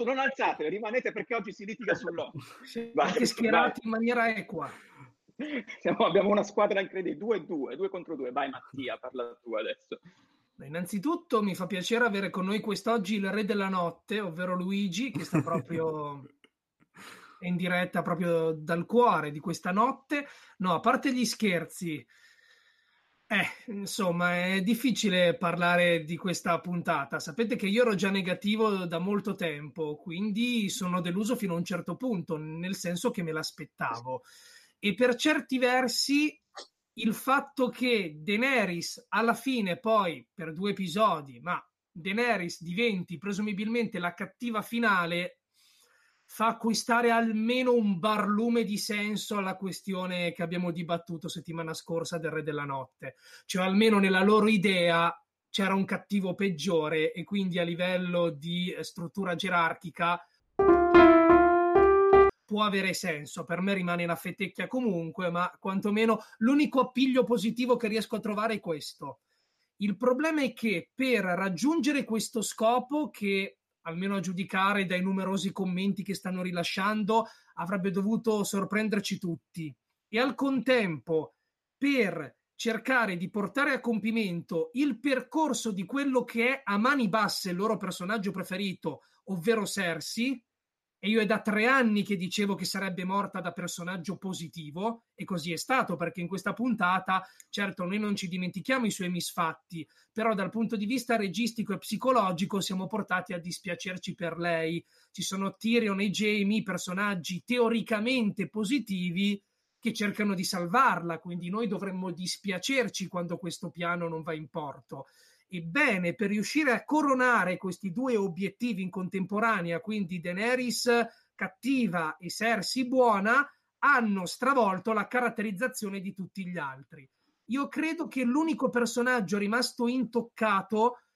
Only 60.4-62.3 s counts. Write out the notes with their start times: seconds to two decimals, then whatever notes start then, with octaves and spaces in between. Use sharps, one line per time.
60.59 G4
60.68 F4
60.94 F4
60.98 E4
61.29 F4
61.75 G4
62.13 G4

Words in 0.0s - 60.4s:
Non alzate, rimanete perché oggi si litiga sull'O. Anche schierati in maniera equa. Siamo, abbiamo una squadra incredibile, 2-2, 2 contro 2. Vai Mattia, parla tu adesso. Innanzitutto mi fa piacere avere con noi quest'oggi il re della notte, ovvero Luigi, che sta proprio in diretta proprio dal cuore di questa notte. No, a parte gli scherzi, eh, insomma, è difficile parlare di questa puntata. Sapete che io ero già negativo da molto tempo, quindi sono deluso fino a un certo punto, nel senso che me l'aspettavo. E per certi versi il fatto che Daenerys alla fine poi per due episodi, ma Daenerys diventi presumibilmente la cattiva finale fa acquistare almeno un barlume di senso alla questione che abbiamo dibattuto settimana scorsa del Re della Notte. Cioè almeno nella loro idea c'era un cattivo peggiore e quindi a livello di struttura gerarchica